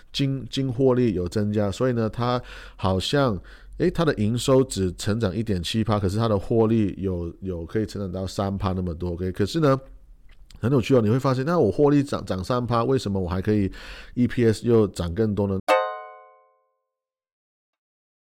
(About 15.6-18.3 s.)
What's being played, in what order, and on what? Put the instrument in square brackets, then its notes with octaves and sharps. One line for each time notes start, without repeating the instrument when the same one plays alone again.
[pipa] A4 C5 D#5 F#5